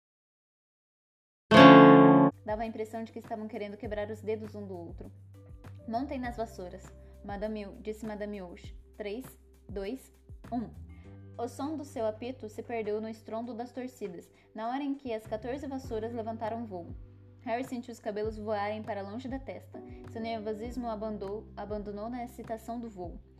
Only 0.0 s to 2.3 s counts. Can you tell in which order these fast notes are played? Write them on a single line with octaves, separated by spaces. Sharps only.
A3 F3 C#4 D3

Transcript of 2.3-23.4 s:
Dava a impressão de que estavam querendo quebrar os dedos um do outro. Montem nas vassouras. Madame, disse Madame Ouche. 3, 2, 1. O som do seu apito se perdeu no estrondo das torcidas, na hora em que as 14 vassouras levantaram voo. Harry sentiu os cabelos voarem para longe da testa. Seu nervosismo abandonou, abandonou na excitação do voo.